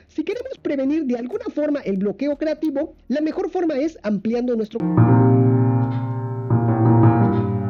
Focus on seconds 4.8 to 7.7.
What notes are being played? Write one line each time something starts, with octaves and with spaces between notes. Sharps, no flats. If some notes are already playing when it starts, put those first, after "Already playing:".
Already playing: D#3 F3
A#2
C3
A#2
A2
A#2
A#2
G2